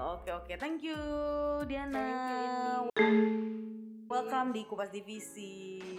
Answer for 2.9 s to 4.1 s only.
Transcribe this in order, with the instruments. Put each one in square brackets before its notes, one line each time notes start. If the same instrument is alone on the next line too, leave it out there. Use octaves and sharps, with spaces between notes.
[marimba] A3 G#4 A4